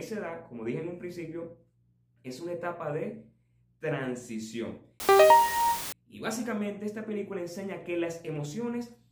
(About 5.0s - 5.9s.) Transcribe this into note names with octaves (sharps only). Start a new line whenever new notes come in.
G4
D#5
A#5